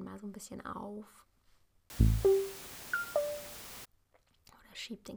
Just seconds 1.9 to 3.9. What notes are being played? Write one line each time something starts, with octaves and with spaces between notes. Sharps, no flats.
A1
G4
F6
D5